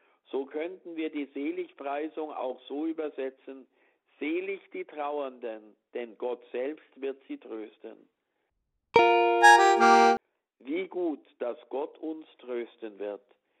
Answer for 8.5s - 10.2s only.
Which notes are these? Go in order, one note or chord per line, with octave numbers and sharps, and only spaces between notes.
F4 A#4
G#5 A#5
G4
A#3 G4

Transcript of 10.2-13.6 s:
Wie gut, dass Gott uns trösten wird.